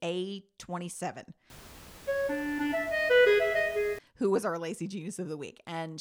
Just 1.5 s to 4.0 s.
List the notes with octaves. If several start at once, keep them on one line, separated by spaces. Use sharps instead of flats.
C#5
D4
D4
E5
D#5
B4
G#4
E5
D#5
G#4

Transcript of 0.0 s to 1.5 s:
A27,